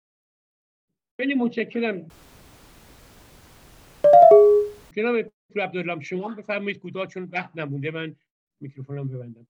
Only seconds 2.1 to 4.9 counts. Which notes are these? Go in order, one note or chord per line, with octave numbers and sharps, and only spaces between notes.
D5
F5
E5
G#4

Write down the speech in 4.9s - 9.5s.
جناب دکتر عبدالله شما بفرمایید. کوتاه چون وقت نمونده من میکروفونم ببندم.